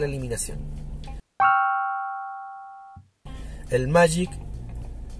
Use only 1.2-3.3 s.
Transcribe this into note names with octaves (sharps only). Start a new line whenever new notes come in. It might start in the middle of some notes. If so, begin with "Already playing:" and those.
G5 C#6 E6 F6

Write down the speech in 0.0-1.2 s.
la eliminación